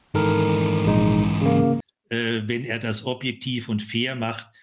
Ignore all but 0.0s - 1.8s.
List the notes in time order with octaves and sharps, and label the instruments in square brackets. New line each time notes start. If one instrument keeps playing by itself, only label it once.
[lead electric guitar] G#2 E3 [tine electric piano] D#3 A4 A#4
[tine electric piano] A#1 G#3 D#4
C#3 A#3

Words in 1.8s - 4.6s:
äh, wenn er das objektiv und fair macht,